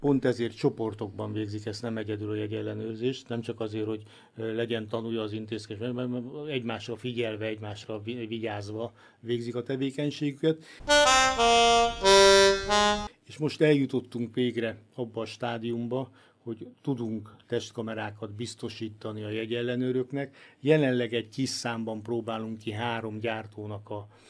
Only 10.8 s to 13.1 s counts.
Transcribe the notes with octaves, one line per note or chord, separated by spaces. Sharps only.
D4
C4
A#3
G3
G#3